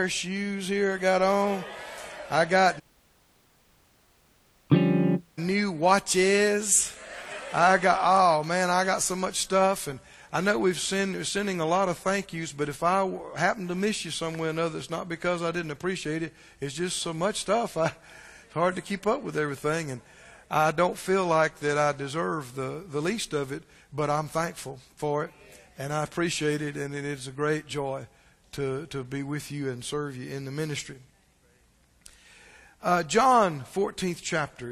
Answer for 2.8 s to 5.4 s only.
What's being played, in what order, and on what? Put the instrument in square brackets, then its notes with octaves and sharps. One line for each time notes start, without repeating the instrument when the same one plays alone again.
[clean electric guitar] D3 F3 G3 C#4